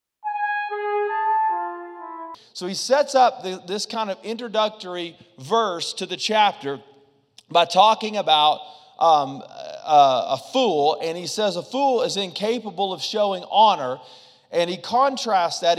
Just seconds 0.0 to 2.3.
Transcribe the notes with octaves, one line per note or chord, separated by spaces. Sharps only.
G#5
G#4
A5
F4
E4